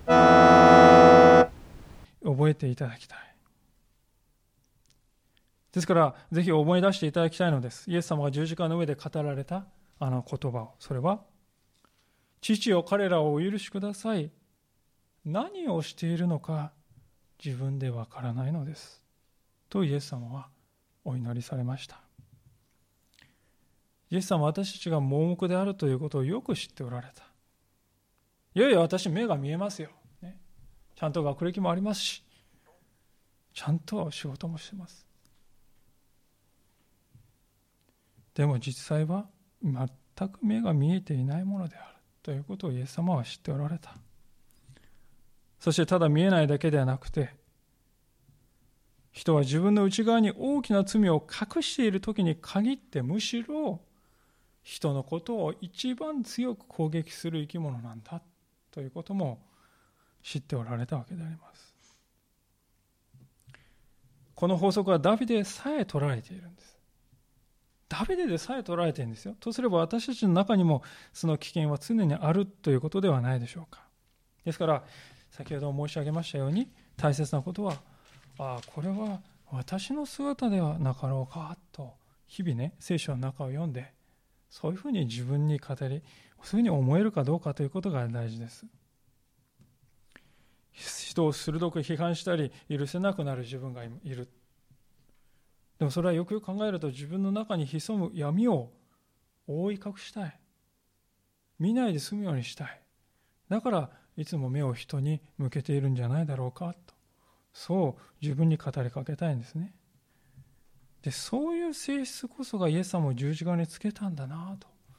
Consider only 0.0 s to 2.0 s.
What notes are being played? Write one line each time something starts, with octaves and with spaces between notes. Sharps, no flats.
F2 E3 B3 B4 E5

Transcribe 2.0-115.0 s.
覚えていただきたい。ですから、ぜひ思い出していただきたいのです。イエス様が十字架の上で語られたあの言葉を。それは、父よ彼らをお許しください。何をしているのか自分でわからないのです。とイエス様はお祈りされました。イエス様は私たちが盲目であるということをよく知っておられた。いやいや、私目が見えますよ。ね、ちゃんと学歴もありますし、ちゃんと仕事もしてます。でも実際は全く目が見えていないものであるということをイエス様は知っておられた。そしてただ見えないだけではなくて、人は自分の内側に大きな罪を隠している時に限ってむしろ人のことを一番強く攻撃する生き物なんだということも知っておられたわけであります。この法則はダビデさえ取られているんです。ダビデでさえ取られているんですよ。とすれば私たちの中にもその危険は常にあるということではないでしょうか。ですから、先ほど申し上げましたように、大切なことは、ああ、これは私の姿ではなかろうか、と、日々ね、聖書の中を読んで、そういうふうに自分に語り、そういうふうに思えるかどうかということが大事です。人を鋭く批判したり、許せなくなる自分がいる。でもそれはよくよく考えると自分の中に潜む闇を覆い隠したい。見ないで済むようにしたい。だからいつも目を人に向けているんじゃないだろうかと。そう自分に語りかけたいんですね。で、そういう性質こそがイエス様を十字架につけたんだなと。